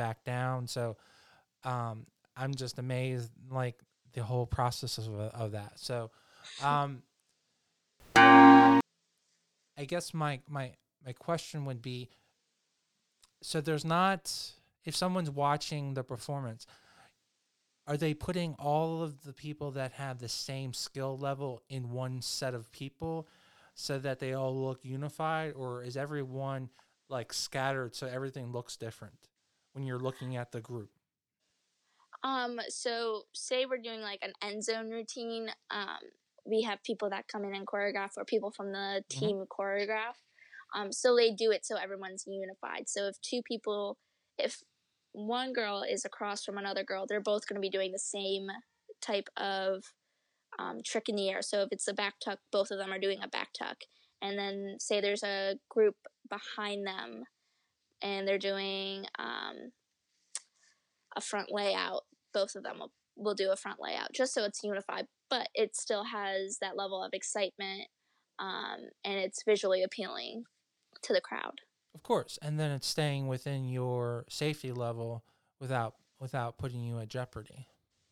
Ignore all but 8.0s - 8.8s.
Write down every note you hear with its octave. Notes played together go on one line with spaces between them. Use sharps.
A#2 C#4 F4 G5 A#5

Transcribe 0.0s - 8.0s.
back down. So, um, I'm just amazed, like the whole process of of that. So, um,